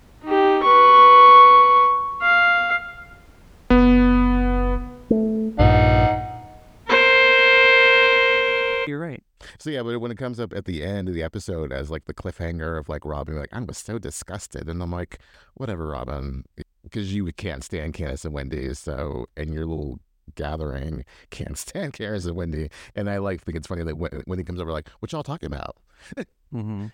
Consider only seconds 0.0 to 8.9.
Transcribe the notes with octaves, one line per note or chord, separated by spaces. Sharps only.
D#4 G4
B4 C#6
F5
F#1 B3
A3
A#1 G2 A#2 D#4 F#5
A#4 C5